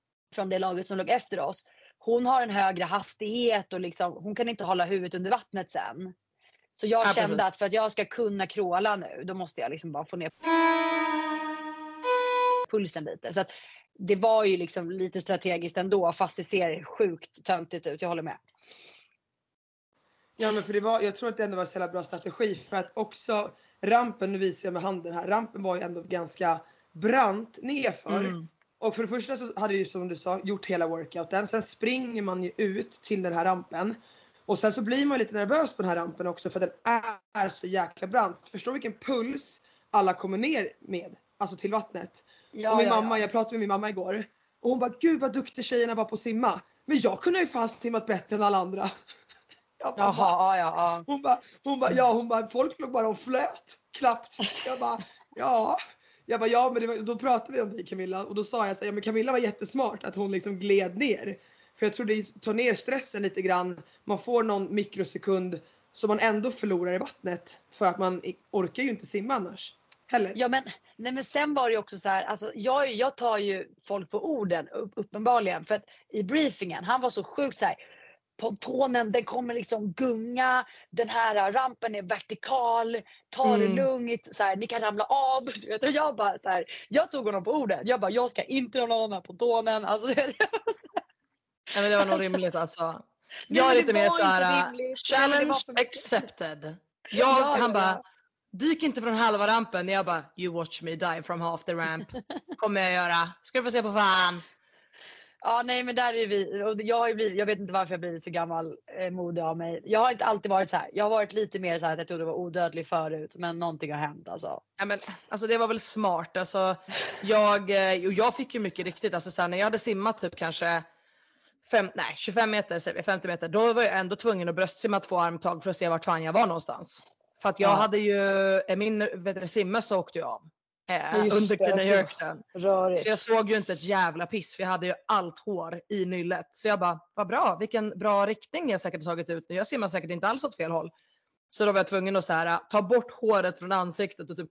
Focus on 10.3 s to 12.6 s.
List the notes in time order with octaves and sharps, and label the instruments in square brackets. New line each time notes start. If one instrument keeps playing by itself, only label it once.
[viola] D#4 [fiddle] E4
[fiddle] B4